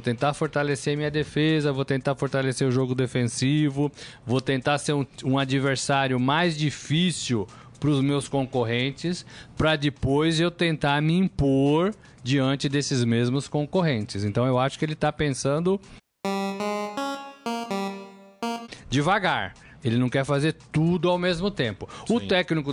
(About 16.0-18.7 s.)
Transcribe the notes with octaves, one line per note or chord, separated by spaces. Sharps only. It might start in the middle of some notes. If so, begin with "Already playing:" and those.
G3
G#3
C#4
A#3
G3
A#3